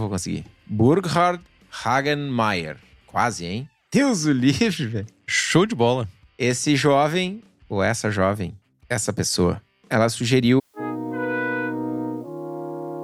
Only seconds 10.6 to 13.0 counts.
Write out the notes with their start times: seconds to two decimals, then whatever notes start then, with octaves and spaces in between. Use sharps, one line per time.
10.76 B2 A#3 D#4 G#4
11.13 B4
12.23 D#3 A#3 C#4 F4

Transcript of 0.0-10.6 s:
vou conseguir. Burkhard Hagenmeier. Quase, hein? Deus o livre, velho. Show de bola. Esse jovem, ou essa jovem, essa pessoa, ela sugeriu